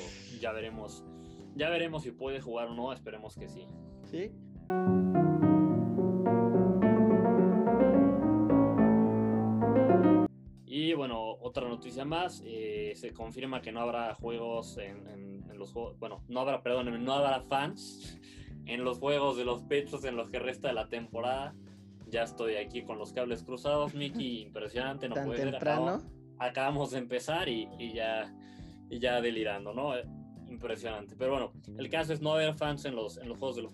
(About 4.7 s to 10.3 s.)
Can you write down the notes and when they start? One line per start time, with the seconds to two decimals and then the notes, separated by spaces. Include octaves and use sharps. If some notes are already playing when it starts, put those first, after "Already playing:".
Already playing: F#3 F#4
4.87 F#2
5.15 D#3 F4
5.42 F#2 D#4
5.71 A#2
5.98 F#3
6.26 A#2 A#3
6.54 C2 F#3
6.82 A#2 A3
6.96 A3
7.10 F#3 A3
7.24 A#3
7.38 F#3
7.52 A3
7.66 C2 A#3
7.80 C4
7.94 A1 C#4
8.22 A2 D#4
8.50 A1 C#4
8.78 A1 A3
9.06 A2
9.33 A2
9.61 A1 A#3
9.76 C4
9.89 F#3 F4
10.03 D#4